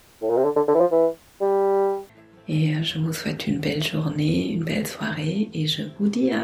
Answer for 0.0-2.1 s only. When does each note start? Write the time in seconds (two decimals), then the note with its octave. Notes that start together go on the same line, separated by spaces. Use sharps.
0.22 A2
0.29 A#2
0.37 C3
0.44 D3
0.56 D3
0.68 D3
0.75 E3
0.80 F3
0.92 E3
1.41 G3